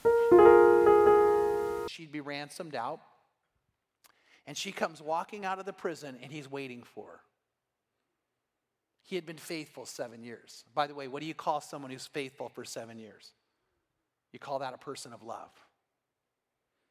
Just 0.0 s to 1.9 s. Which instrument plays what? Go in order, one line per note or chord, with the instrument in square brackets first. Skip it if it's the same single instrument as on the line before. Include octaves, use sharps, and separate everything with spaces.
[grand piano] A#4
F4
G#4
A#4
G#4
G#4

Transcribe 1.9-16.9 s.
she'd be ransomed out. And she comes walking out of the prison, and he's waiting for her. He had been faithful seven years. By the way, what do you call someone who's faithful for seven years? You call that a person of love.